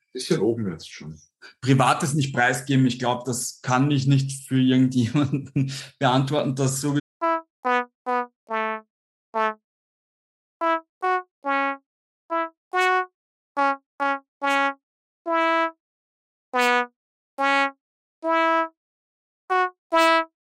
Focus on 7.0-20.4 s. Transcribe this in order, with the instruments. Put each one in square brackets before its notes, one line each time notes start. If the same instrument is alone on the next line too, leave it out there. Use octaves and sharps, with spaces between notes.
[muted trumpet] E4
B3
B3
A3
A3
E4
F#4
C#4
E4
F#4
C#4
C#4
C#4
E4
B3
C#4
E4
F#4
E4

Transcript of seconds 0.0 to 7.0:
Bisschen oben jetzt schon. Privates nicht preisgeben, ich glaube, das kann ich nicht für irgendjemanden beantworten, dass so wie